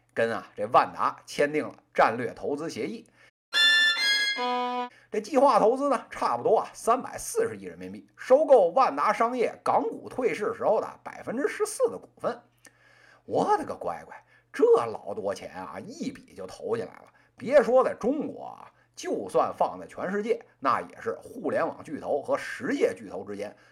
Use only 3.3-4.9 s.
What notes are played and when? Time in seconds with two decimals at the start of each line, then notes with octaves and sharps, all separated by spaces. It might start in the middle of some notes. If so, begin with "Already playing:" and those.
3.54 F6 A6
3.98 G#6 C7
4.36 B3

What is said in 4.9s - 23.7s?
这计划投资呢，差不多啊三百四十亿人民币，收购万达商业港股退市时候的百分之十四的股份。我的个乖乖，这老多钱啊，一笔就投进来了。别说在中国啊，就算放在全世界，那也是互联网巨头和实业巨头之间